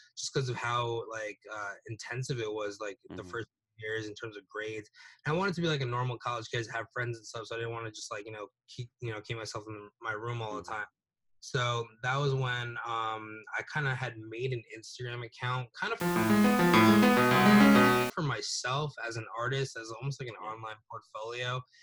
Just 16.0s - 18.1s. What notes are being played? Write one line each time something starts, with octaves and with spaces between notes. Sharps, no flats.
F3
A2
G#3
B3
F3
A2
G#3
B3
B2
C2
G#3
C#4
B2